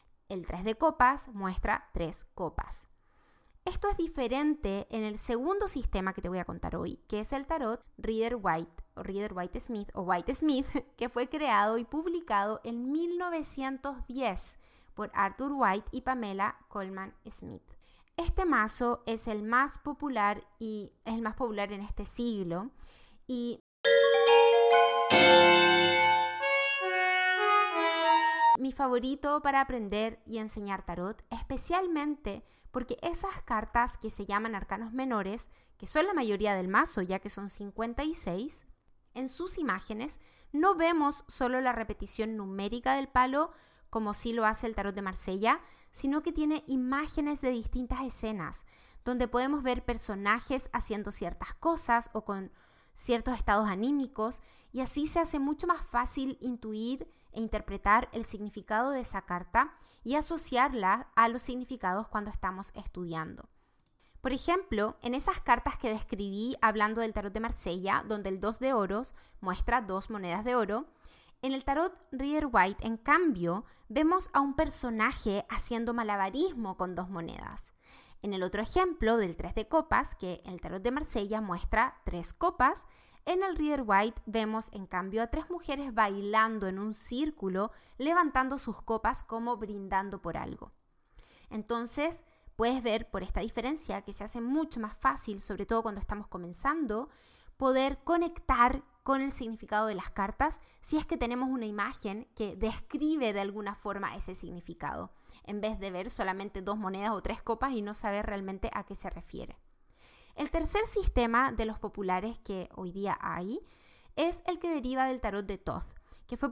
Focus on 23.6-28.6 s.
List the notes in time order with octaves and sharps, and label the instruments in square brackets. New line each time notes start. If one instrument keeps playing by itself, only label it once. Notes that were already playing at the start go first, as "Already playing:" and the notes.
[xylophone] A#4 C#5 A#6 B6
C#6 G#6
G5
A#4 C#5 G#5 A#5
F5
F5 G#5 C6 F#6 C#7
[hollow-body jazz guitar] G#2 F3 F4 [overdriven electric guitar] C5 [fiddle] F#5 [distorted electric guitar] A5
[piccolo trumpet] C#5
F#4
G#4
E4
A#5